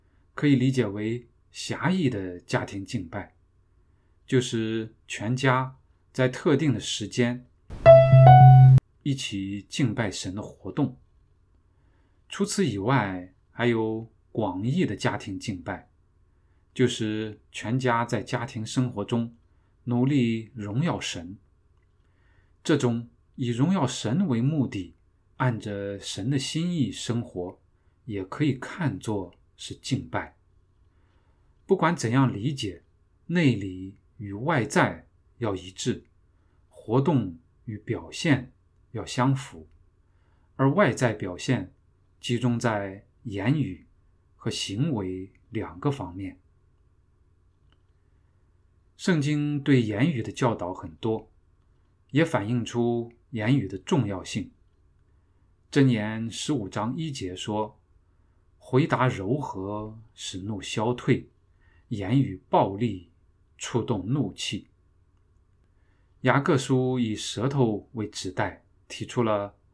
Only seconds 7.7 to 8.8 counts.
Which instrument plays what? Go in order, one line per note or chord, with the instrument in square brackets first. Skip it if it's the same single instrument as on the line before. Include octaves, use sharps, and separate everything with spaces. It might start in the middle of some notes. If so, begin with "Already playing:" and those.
[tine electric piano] C3 [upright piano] E5
[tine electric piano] C3
[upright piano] F#5
[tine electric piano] C3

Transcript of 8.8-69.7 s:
一起敬拜神的活动。除此以外，还有广义的家庭敬拜，就是全家在家庭生活中。努力荣耀神，这种以荣耀神为目的，按着神的心意生活，也可以看作是敬拜。不管怎样理解，内里与外在要一致，活动与表现要相符，而外在表现集中在言语和行为两个方面。圣经对言语的教导很多，也反映出言语的重要性。箴言十五章一节说：“回答柔和，使怒消退；言语暴力，触动怒气。”雅各书以舌头为指代，提出了